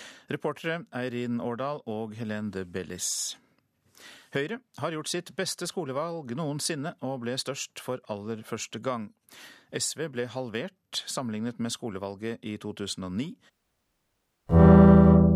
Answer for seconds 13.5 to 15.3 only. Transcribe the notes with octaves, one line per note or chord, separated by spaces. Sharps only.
E2 G3